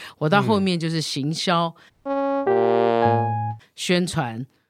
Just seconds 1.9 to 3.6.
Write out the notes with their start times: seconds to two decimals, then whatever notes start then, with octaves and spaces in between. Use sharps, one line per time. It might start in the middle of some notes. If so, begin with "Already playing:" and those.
2.06 C#4
2.47 A#2 G4
3.02 A2 G#5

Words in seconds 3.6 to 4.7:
宣传。嗯，